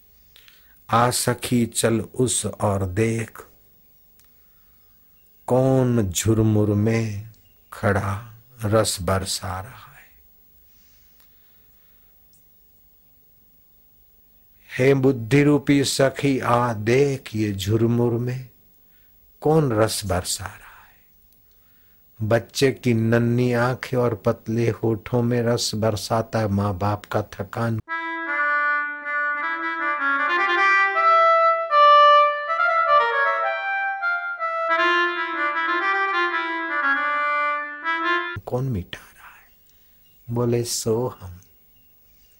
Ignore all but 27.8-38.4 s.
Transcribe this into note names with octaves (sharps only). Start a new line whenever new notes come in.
E4
D4
D4
D4
E4
E4
D4
C#4
D4
F4
G4
F4
G4
E5
D5
E5
F5
E5
D5
A#4
C#5
E5
G5
F5
E5
E4
F4
E4
D4
E4
F4
G4
G4
G4
F4
E4
D4
C#4
D4
E4
F4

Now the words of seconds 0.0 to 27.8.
आ सखी चल उस और देख, कौन झुरमुर में खड़ा, रस बरसा रहा। है बुद्धि रूपी सखी, आ देख ये झुरमुर में कौन रस बरसा रहा है? बच्चे की नन्ही आँखें और पतले होठों में रस बरसाता है माँ बाप का थकान